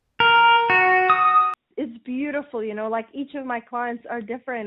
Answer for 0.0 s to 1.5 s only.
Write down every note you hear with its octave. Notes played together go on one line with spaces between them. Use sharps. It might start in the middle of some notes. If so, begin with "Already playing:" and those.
A#4
F#4
D#6